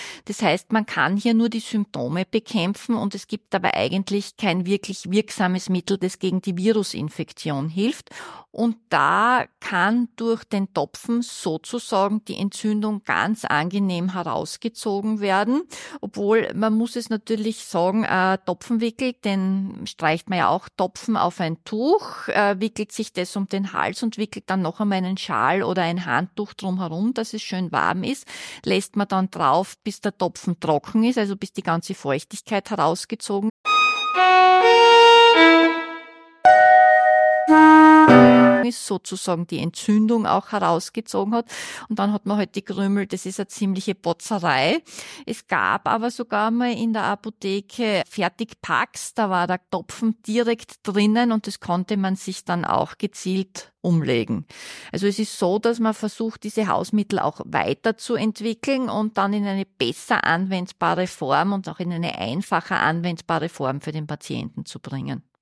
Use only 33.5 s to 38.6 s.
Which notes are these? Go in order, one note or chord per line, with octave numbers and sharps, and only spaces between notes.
D#6
F#4
A#4
E4
D#5 F#5
D#4
C3 B3 D5